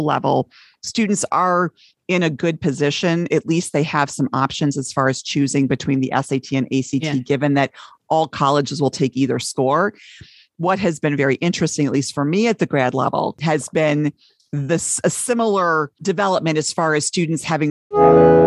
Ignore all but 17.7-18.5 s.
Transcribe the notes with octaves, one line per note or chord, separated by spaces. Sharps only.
E2 C#3 E3 G#4
B4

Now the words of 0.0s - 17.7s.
level, students are in a good position. At least they have some options as far as choosing between the SAT and ACT, yeah. given that all colleges will take either score. What has been very interesting, at least for me at the grad level, has been this a similar development as far as students having